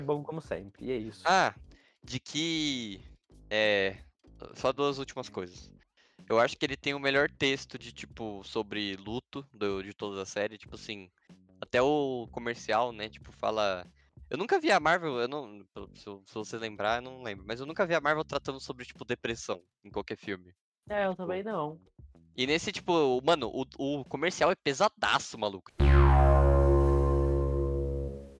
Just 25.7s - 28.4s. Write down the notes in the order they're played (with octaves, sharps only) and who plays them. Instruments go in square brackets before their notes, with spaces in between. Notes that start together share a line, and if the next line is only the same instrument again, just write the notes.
[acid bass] C#2 [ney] F4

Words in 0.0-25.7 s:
é bom como sempre. E é isso. Ah, de que. É. Só duas últimas coisas. Eu acho que ele tem o melhor texto de, tipo, sobre luto do- de toda a série. Tipo assim. Até o comercial, né? Tipo, fala. Eu nunca vi a Marvel, eu não. Se, se você lembrar, eu não lembro. Mas eu nunca vi a Marvel tratando sobre, tipo, depressão em qualquer filme. É, eu também não. E nesse, tipo, mano, o, o comercial é pesadaço, maluco.